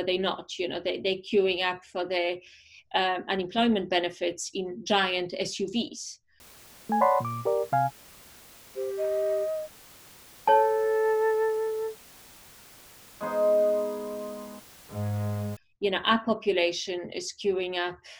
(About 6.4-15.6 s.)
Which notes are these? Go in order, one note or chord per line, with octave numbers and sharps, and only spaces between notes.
A3 G#5
C#5 D5 F#5 A5 B5 C6
A#2 D6
G4 A#4 D5
C3 F5 G#5
G4 C5
D#5
A4 C#5 A5
G#3 B3 D#4 C5
G#2 G#3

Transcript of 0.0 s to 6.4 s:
they're not you know they, they're queuing up for their um, unemployment benefits in giant suvs